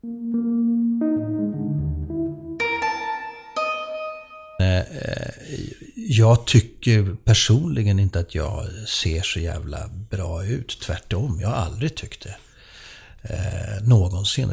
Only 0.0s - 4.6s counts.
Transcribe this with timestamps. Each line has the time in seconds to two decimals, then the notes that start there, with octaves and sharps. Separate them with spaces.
0.04 A#3
0.34 A#3
1.01 D#4
1.16 A2
1.39 G#3
1.54 D3
1.78 D#2
2.10 E4
2.60 A#4
2.82 A5
3.56 D#5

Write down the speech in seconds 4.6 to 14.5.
eh, jag tycker personligen inte att jag ser så jävla bra ut. Tvärtom, jag har aldrig tyckt det. Eh, någonsin.